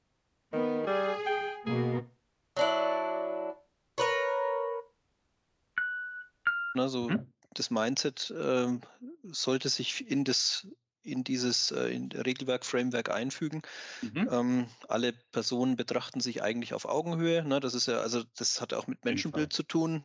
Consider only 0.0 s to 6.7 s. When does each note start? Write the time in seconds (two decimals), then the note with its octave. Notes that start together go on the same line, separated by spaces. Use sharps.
0.53 D#3 B3
0.87 G3 G#4
1.26 G5
1.67 B2 A#3 G#4
2.57 F#3 D4 E4
3.98 A#4 B4 C#5
5.78 F#6
6.47 F6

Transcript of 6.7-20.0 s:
Ne? So mhm. das Mindset äh, sollte sich in das in dieses äh, in Regelwerk-Framework einfügen. Mhm. Ähm, alle Personen betrachten sich eigentlich auf Augenhöhe. Ne? Das ist ja, also das hat auch mit Menschenbild zu tun.